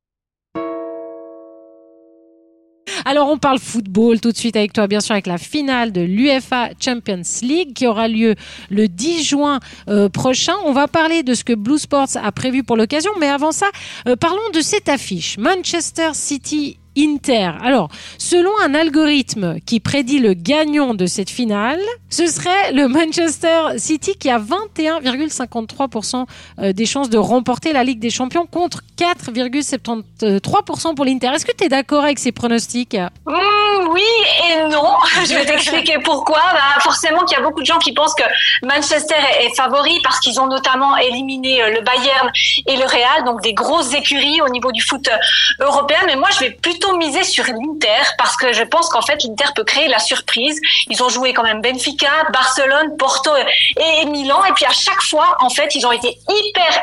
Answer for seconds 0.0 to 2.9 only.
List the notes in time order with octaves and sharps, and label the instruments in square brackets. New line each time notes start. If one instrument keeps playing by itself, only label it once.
[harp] E4 A#4 C#5